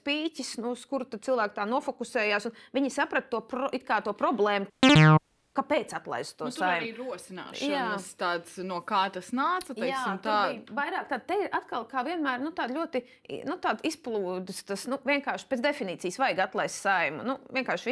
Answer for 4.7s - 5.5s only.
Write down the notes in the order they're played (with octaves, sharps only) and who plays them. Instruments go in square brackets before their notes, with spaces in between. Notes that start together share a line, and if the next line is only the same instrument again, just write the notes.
[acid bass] C4
D4
D#3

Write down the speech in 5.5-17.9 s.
kāpēc atlaist to nu, saimnu. Arī rosināšanas, tāds, no kā tas nāca. Teiksim, Jā, tā vairāk tā, te ir atkal kā vienmēr nu, tāda ļoti nu, tāda izplūdes. Tas nu, vienkārši pēc definīcijas vajag atlaist saimu. Nu, vienkārši